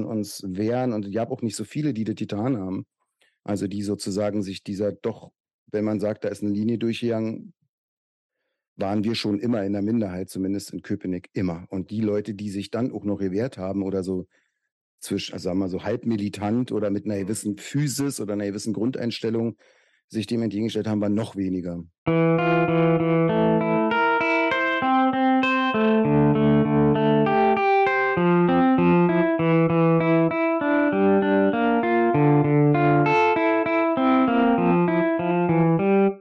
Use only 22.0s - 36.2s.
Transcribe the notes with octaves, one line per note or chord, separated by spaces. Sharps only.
E3
F4
E3
E3
A3
E4
A#4
E4
C5
C4
C4
C5
A3
D3
A3
D3
A3
G4
G4
C5
F3
C4
F3
E4
E3
E3
E4
E4
D4
G3
D4
A#3
F4
D3
D3
F4
A4
E4
E4
C4
A#3
F3
E4
F3
E3
G3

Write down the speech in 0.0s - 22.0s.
uns wehren. Und ich habe auch nicht so viele, die das getan haben. Also die sozusagen sich dieser doch, wenn man sagt, da ist eine Linie durchgegangen, waren wir schon immer in der Minderheit, zumindest in Köpenick immer. Und die Leute, die sich dann auch noch gewehrt haben oder so zwischen, also sagen wir mal so halb militant oder mit einer gewissen Physis oder einer gewissen Grundeinstellung sich dem entgegengestellt haben, waren noch weniger.